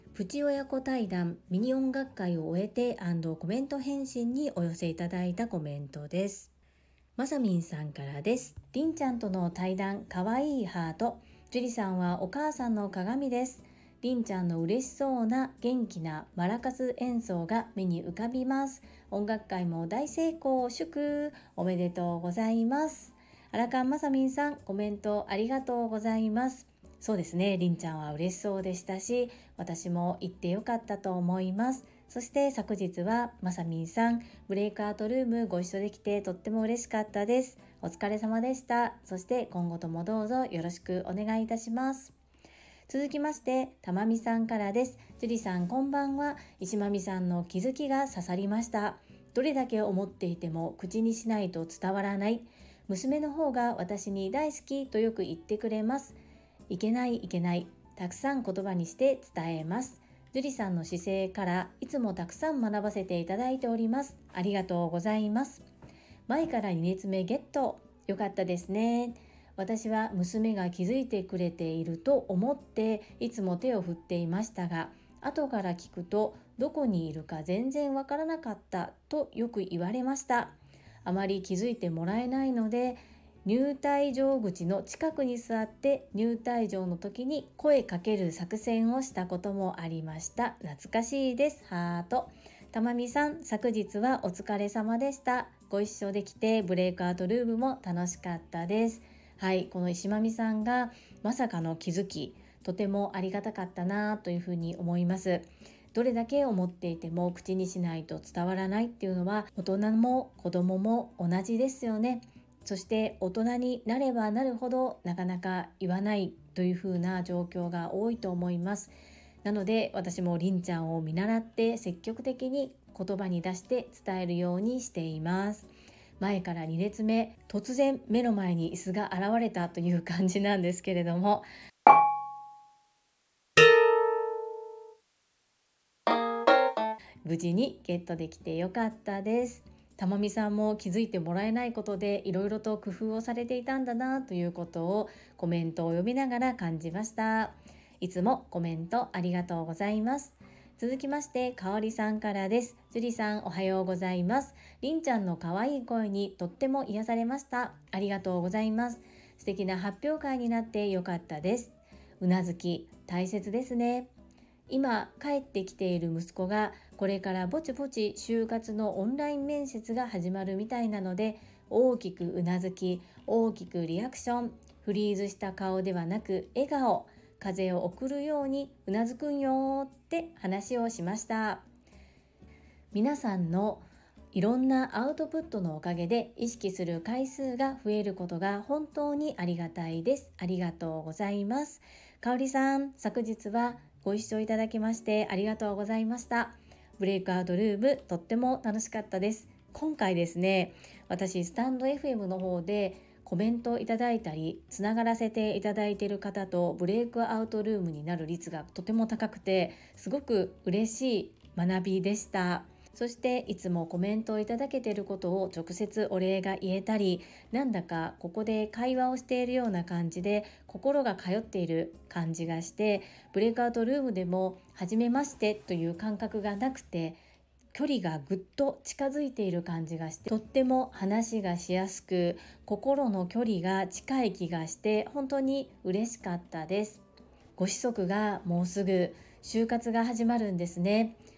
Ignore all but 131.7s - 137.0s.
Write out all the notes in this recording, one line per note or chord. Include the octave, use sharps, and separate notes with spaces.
G#5 C#6
A4 A#4 D#5
A#3 G#4
C4 A#4 C#5
A3